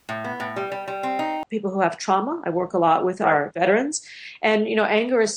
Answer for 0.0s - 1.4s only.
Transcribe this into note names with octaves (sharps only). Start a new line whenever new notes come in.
A2
B3
A2
G3
G3
G3
C4
D#4